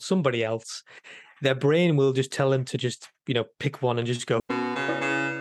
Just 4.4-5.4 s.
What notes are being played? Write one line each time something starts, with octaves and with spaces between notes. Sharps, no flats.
B2 C#4
C#3
E4 B4 D5
C#3